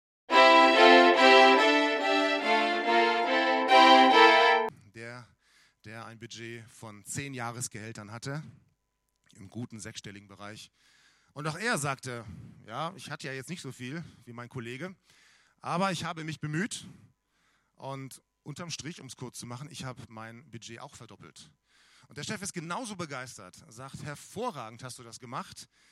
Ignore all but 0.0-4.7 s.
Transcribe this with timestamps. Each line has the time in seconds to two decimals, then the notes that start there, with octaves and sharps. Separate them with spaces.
0.31 C4 E4 G4 E5
0.74 C4 F4 A4
1.15 C4 E4 G4 E5
1.58 D4 A4 E5
2.00 D4 G4 E5
2.42 A3 D4 F4 A4 F5
2.84 A#3 F4 A4 F5
3.26 C4 E4 A4
3.69 C4 E4 G4 G5
4.10 A#3 E4 A4 G5